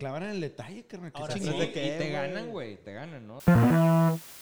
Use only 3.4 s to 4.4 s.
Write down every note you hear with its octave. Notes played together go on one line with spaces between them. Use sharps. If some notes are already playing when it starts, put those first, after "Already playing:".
F3
A#2
B3
E3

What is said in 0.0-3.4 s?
clavan en el detalle, carnal? Qué Ahora. Sí, ¿de y qué, te güey? ganan, güey, te ganan, ¿no?